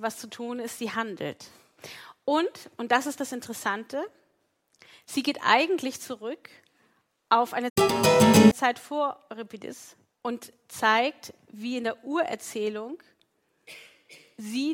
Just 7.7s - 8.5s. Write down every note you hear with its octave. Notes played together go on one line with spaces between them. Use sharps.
G4 E5 G#5
A#2
D#3 B4 D#5 E5
G3 A3 A#3
C#3 G#3 A3 D#4 G#4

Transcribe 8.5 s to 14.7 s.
Zeit vor Euripides und zeigt, wie in der Urerzählung sie